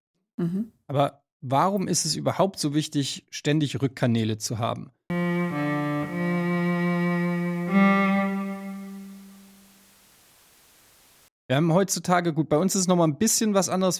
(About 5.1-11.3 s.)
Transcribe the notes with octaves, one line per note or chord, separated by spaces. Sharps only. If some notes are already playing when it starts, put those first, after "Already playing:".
Already playing: F3
D3
F3
G3